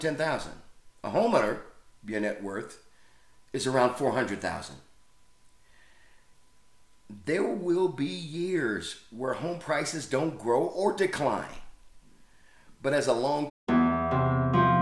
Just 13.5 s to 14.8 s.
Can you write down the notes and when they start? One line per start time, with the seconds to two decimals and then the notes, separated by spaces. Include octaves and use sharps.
13.68 E2
14.11 C3
14.53 F3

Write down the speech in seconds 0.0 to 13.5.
ten thousand. A homeowner, your net worth, is around four hundred thousand. There will be years where home prices don't grow or decline. But as a long